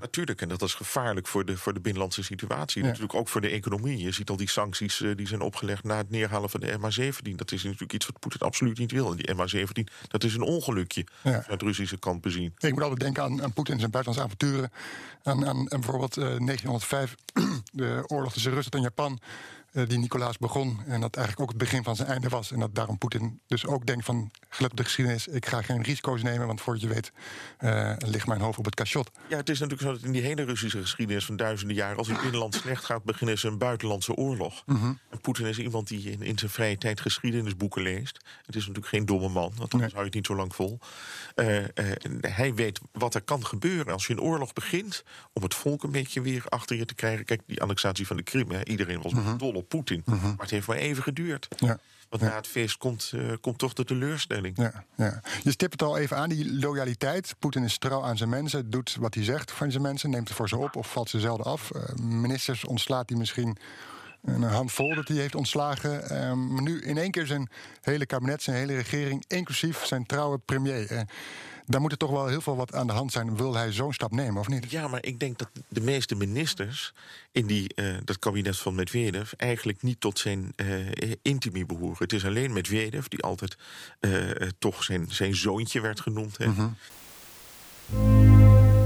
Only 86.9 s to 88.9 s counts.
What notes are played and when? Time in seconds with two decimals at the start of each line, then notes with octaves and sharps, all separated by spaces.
87.92 G#1 C4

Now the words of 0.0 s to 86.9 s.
Natuurlijk, en dat is gevaarlijk voor de, voor de binnenlandse situatie. Natuurlijk ook voor de economie. Je ziet al die sancties uh, die zijn opgelegd na het neerhalen van de MH17. Dat is natuurlijk iets wat Poetin absoluut niet wil. En die MH17, dat is een ongelukje ja. uit de Russische kant bezien. Ik moet altijd denken aan, aan Poetin en zijn buitenlandse avonturen. Aan, aan, aan bijvoorbeeld uh, 1905, de oorlog tussen Rusland en Japan die Nicolaas begon. En dat eigenlijk ook het begin van zijn einde was. En dat daarom Poetin dus ook denkt van, gelet op de geschiedenis... ik ga geen risico's nemen, want voordat je weet... Uh, ligt mijn hoofd op het cachot. Ja, het is natuurlijk zo dat in die hele Russische geschiedenis van duizenden jaren... als het binnenland slecht gaat, beginnen ze een buitenlandse oorlog. Mm -hmm. En Poetin is iemand die in, in, zijn vrije tijd geschiedenisboeken leest. Het is natuurlijk geen domme man, want dan nee. hou je het niet zo lang vol. Uh, uh, hij weet wat er kan gebeuren als je een oorlog begint... om het volk een beetje weer achter je te krijgen. Kijk, die annexatie van de Krim, hè, iedereen was mm -hmm. dol op Poetin. Mm -hmm. Maar het heeft maar even geduurd. Ja. Want ja. na het feest komt, uh, komt toch de teleurstelling. Ja, ja. Je stipt het al even aan, die loyaliteit. Poetin is trouw aan zijn mensen, doet wat hij zegt van zijn mensen, neemt het voor ze op of valt ze zelden af. Uh, ministers ontslaat hij misschien een handvol dat hij heeft ontslagen. Maar nu in één keer zijn hele kabinet, zijn hele regering, inclusief zijn trouwe premier. Uh, daar moet er toch wel heel veel wat aan de hand zijn. Wil hij zo'n stap nemen of niet? Ja, maar ik denk dat de meeste ministers in die, uh, dat kabinet van Medvedev eigenlijk niet tot zijn uh, intimie behoren. Het is alleen Medvedev die altijd uh, toch zijn, zijn zoontje werd genoemd. Mm -hmm.